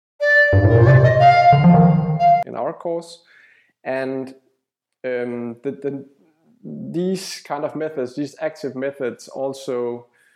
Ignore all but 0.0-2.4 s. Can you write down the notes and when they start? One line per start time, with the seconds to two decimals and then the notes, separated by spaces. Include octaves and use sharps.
0.20 D5
0.53 G2
0.65 A2
0.69 A#4
0.75 A#2
0.78 C5
0.86 C3 D5
1.03 D#5
1.20 F5
1.53 D3
1.64 F3
1.74 D#3
2.19 F5